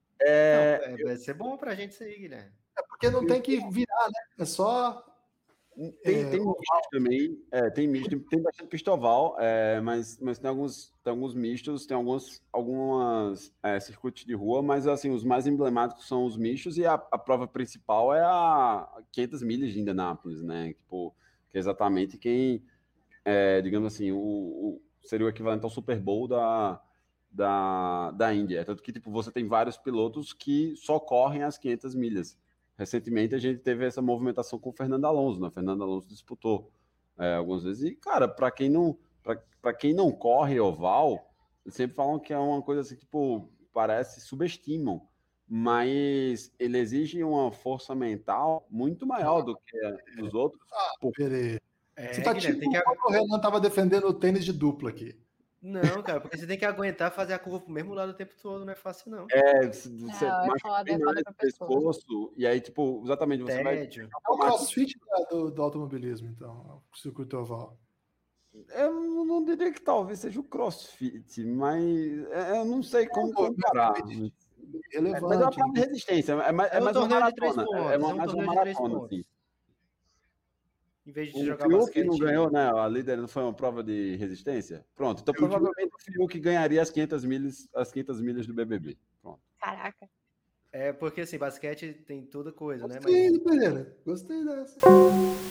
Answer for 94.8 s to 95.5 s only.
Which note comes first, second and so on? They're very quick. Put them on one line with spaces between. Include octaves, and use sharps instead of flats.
C5 F#4 G3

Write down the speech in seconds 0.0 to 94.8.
é, Não, é, vai ser bom pra gente isso aí, Guilherme. É porque não tem que virar, né? É só. Tem, É, tem mistos também, é, tem misto, tem, tem bastante pistoval, é, mas, mas tem alguns, tem alguns mistos, tem alguns algumas é, circuitos de rua, mas assim, os mais emblemáticos são os mistos e a, a prova principal é a 500 milhas de Indianápolis, né? Tipo, que é exatamente quem, é, digamos assim, o, o- seria o equivalente ao Super Bowl da, da, da Índia. Tanto que tipo, você tem vários pilotos que só correm as 500 milhas. Recentemente a gente teve essa movimentação com o Fernando Alonso, né? O Fernando Alonso disputou é, algumas vezes. E, cara, para quem não para quem não corre oval, eles sempre falam que é uma coisa assim, tipo, parece subestimam, mas ele exige uma força mental muito maior do que a dos outros. Peraí. É, Você tá tipo tem que... o Renan tava defendendo o tênis de dupla aqui. Não, cara, porque você tem que aguentar fazer a curva pro mesmo lado o tempo todo, não é fácil, não. É, você Não, é foda, é foda pescoço, e aí, tipo, exatamente, você vai Tédio. É o crossfit do, do automobilismo, então, o circuito oval. Eu não diria que talvez seja o crossfit, mas é, eu não sei como comparar. Mas é uma prova de resistência, é mais, é É um uma torneio de três maratona. É uma, é um mais maratona, assim. Em vez de O jogar Fiuk basquete. não ganhou, né? A líder não foi uma prova de resistência? Pronto, então provavelmente o Fiuk ganharia as 500 milhas, as 500 milhas do BBB. Pronto. Caraca. É porque assim, basquete tem toda coisa, né? Gostei, Mas, Pereira. Gostei dessa.